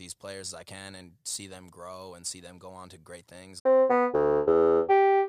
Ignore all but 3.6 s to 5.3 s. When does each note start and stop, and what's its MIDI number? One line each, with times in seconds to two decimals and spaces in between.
3.65 3.84 60
3.89 4.06 59
4.13 4.40 38
4.47 4.80 40
4.89 5.22 67